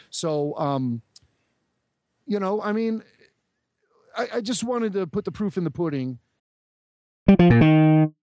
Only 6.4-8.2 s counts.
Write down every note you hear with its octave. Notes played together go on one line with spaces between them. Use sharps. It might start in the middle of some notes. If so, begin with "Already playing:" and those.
G3
F3
A#2
D#3